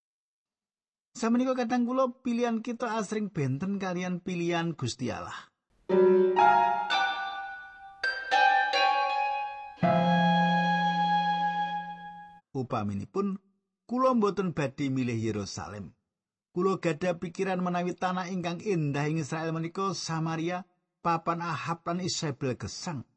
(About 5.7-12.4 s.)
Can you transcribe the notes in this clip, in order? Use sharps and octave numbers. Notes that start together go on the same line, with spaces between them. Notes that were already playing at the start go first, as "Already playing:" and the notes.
F#3 G3
F5 G#5 A#5
G5 A5 D6 F#6
G6
D5 G5 G#5
C#5 G5 G#5
G#5
F3 E5 F5 G#5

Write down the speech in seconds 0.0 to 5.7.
Samenika kadang kula pilihan kita asring benten kalian pilihan Gusti Allah.